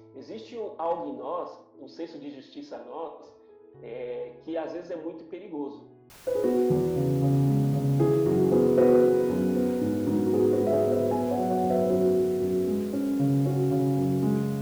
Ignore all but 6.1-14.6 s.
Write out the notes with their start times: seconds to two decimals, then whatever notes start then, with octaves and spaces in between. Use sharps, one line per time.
6.27 B4
6.35 G#4
6.44 B3 F#4
6.70 E2
6.96 C#3
7.22 C#3
7.48 G#3
7.73 C#3
7.99 E3 G#4
8.26 F#2 F#4
8.51 B3 G#4
8.77 B3 F#4 B4
9.04 B3
9.29 F#2
9.55 B3
9.81 G#2
10.07 G#2
10.26 F#4
10.33 B3 G#4
10.52 F#4 B4
10.59 G#2
10.66 E5
10.72 G#4 C#5
10.85 B3
10.92 B4 E5
11.11 B3 E5 G#5
11.31 C#5 F#5
11.37 F#3
11.50 C#5 F#5
11.63 F#2
11.70 B4 E5
11.89 F#2 F#4 B4
12.15 F#3
12.41 F#2
12.67 G#3
12.93 C#4
13.19 C#3
13.45 C#4 F#4
13.71 C#3
13.97 F#2
14.23 G#3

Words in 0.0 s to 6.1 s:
Existe algo em nós, um senso de justiça em nós, é, que às vezes é muito perigoso.